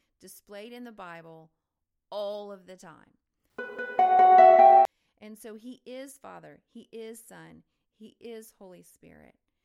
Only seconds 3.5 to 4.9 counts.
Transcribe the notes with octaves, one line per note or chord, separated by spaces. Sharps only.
B4
B4
F#4 F#5
F#4 F#5
F#4 E5
F#4 G5